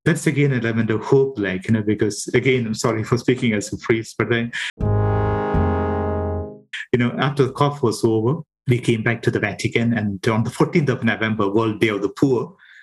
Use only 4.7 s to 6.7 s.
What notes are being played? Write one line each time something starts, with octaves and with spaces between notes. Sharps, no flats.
G#1 E2 C3 D#3 G#3
F2 A3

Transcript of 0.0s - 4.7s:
That's again an element of hope, like you know, because again, I'm sorry for speaking as a priest, but then